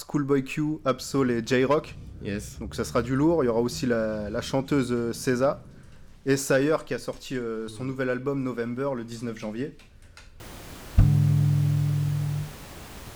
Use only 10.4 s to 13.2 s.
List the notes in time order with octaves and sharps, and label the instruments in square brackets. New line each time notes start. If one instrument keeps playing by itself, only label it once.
[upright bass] G#2 D3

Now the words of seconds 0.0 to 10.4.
Schoolboy Q, Absol et J-Rock. Yes. Donc ça sera du lourd. Il y aura aussi la, la chanteuse euh, César et Sire qui a sorti euh, son nouvel album November le 19 janvier.